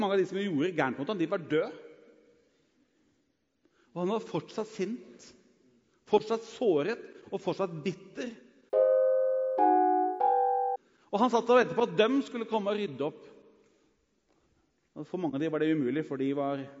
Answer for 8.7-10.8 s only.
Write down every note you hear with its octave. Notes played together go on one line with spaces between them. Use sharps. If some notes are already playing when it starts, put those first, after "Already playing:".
G#4 C5 D#5
D#4 F#4 G#4 F#5 G#5
B4 G5 G#5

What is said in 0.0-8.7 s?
Mange av de som gjorde gærent mot ham, de var døde. Og han var fortsatt sint, fortsatt såret og fortsatt bitter.